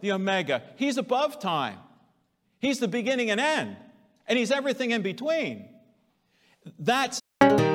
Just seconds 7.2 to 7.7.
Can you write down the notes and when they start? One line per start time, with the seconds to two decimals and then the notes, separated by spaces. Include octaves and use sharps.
7.41 G3 C#4
7.50 G#3
7.58 D#3 G3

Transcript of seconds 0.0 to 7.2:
the Omega. He's above time. He's the beginning and end. And He's everything in between. That's